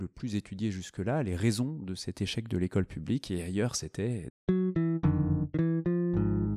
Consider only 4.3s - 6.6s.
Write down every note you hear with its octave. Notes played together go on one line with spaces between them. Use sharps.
F#3
E3
F#1 F2 D3 D#3
D#3
E3
F3
G#1 G#2